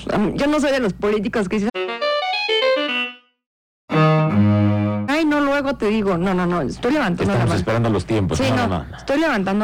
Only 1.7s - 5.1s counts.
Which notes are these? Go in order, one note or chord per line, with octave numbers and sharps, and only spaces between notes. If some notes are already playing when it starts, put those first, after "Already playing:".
F#3
A#3
D5
F#5
G#5
A4
C5
D4
B3
D#3
G#2